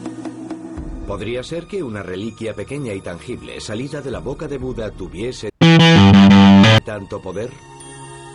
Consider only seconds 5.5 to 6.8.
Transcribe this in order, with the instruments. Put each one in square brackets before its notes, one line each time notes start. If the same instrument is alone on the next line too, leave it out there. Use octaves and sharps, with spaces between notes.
[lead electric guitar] E3
E3
G2
G2
G2
A2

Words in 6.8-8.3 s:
tanto poder?